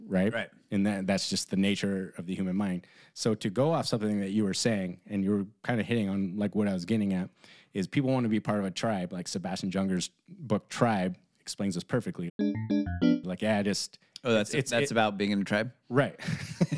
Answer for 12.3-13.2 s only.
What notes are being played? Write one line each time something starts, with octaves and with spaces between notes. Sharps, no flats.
G#3 D4
A2
G#3 D4
F2
F3 B3 D4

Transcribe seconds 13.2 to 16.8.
Like, yeah, just Oh, that's it's, that's it- about being in a tribe. right.